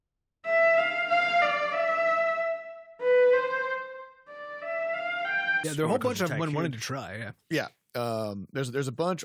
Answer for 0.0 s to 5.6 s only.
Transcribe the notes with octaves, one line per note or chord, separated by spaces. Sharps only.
E5
F5
F5
D5
E5
B4
C5
D5
E5
F5
G5